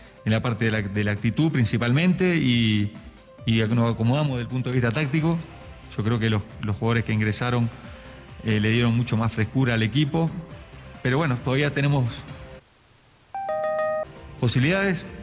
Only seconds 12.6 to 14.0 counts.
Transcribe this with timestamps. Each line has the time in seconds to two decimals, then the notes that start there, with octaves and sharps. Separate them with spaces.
13.35 G5
13.49 D#5
13.64 D#5
13.79 D#5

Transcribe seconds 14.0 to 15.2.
posibilidades.